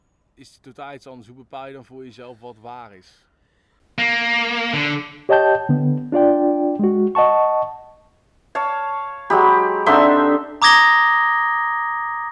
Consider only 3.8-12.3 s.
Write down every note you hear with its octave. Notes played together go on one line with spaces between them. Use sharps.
A#3
D3
G4 C#5 D#5 G5 A5 G6
D3 B3
D4 F4 D5 G5
G#3 F#4
D#5 F#5 A5 C#6
C#5 F5 A5
F#3 G#3 G4 B5
D3 C4 D4 D#4 E5 C6
A#5 D6 D#6 G#6 A#6 G7